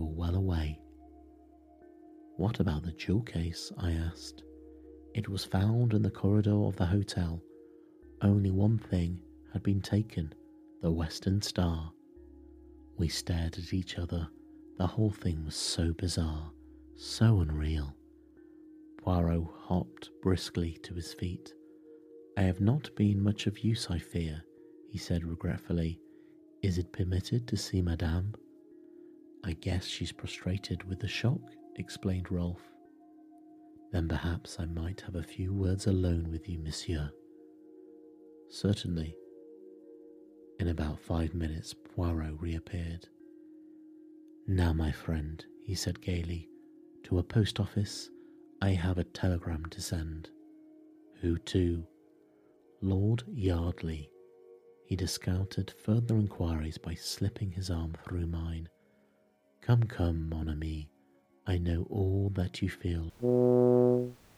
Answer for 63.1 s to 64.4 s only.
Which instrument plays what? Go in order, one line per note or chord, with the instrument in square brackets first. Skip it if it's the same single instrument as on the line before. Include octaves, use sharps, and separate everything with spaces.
[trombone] B2